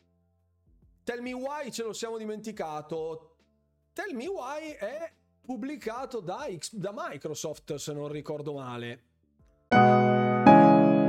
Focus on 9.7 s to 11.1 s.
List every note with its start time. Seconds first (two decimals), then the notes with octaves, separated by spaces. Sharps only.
9.71 B2 G#3 B3 F#5
10.46 C#3 E3 G#3 C#4 G#5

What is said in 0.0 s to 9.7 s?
Tell Me Why ce lo siamo dimenticato. Tell Me Why è pubblicato da, X, da Microsoft, se non ricordo male.